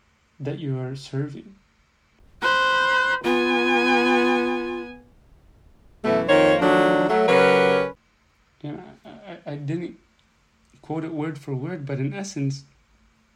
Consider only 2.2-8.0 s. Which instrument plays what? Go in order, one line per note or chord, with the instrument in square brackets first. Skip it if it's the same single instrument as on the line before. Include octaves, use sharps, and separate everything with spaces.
[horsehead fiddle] C5 B5 [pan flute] F#6
[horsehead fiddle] B3 G#5 [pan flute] F4
[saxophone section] F#2 B2 E3 A3
F2 D#3 A#3 C5 C#5
D#3 F3 F#3 A3 D4
F#3 A3
C#3 F#3 C#4 G4 A#4 B4